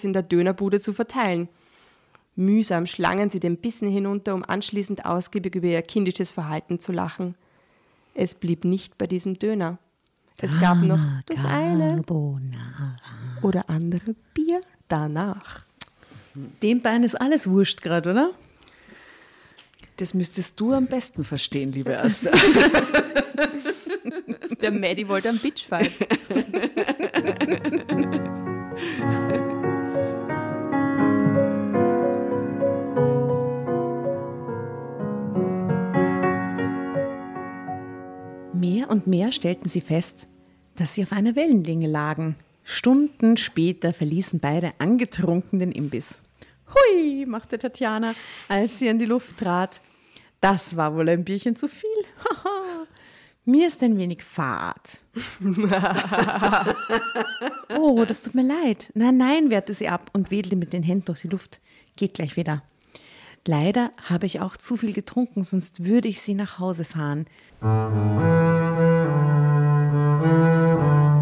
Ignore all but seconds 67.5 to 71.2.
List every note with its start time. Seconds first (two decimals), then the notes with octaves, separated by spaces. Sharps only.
67.63 A2
67.91 G#2
68.19 E3
68.77 E3
69.05 D3
69.91 D3
70.20 E3
70.78 D3